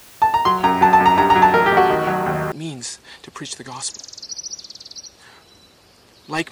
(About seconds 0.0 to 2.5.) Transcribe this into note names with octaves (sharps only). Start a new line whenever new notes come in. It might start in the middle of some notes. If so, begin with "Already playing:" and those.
A5
A#5
F#3 C6
F#2 A#5
F#3 A5
A5
F#2
A#5
G2 A#5
A#5
F#3
A5
A1 A#4
G4
A1
F#4
D#3
F#3
D#2